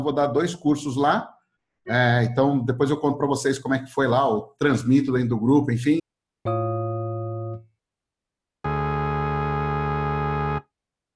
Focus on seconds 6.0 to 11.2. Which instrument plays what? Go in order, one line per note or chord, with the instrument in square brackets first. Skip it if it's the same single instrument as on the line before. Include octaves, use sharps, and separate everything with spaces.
[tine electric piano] A2 F4 C#5 F5 D#6
[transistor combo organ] D2 G#4